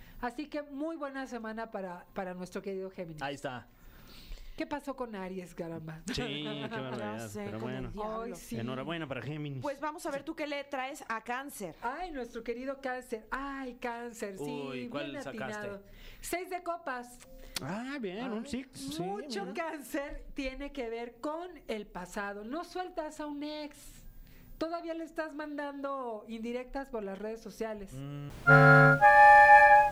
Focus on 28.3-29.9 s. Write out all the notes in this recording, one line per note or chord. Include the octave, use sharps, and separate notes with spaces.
D3 C4 C#5 F5 F6
D5 G#5